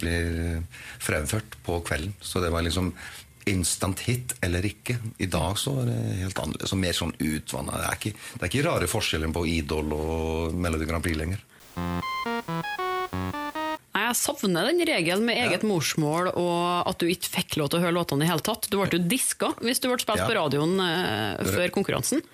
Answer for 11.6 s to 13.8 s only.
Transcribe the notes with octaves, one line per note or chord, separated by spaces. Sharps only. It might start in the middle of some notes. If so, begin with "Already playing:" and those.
F2
C6
A#3
E3
G#5
F#4
F#2
D4
D#4